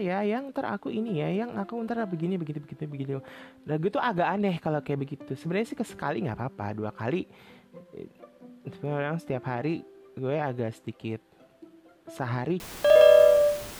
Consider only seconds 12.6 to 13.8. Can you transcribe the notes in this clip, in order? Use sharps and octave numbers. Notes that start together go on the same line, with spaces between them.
D5
D#5
B4
D5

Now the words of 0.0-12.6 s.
ya, yang ntar aku ini ya, yang aku ntar begini begitu begitu begitu. Nah, gue tuh agak aneh kalau kayak begitu. Sebenarnya sih kesekali nggak apa-apa, dua kali. Sebenarnya setiap hari gue agak sedikit sehari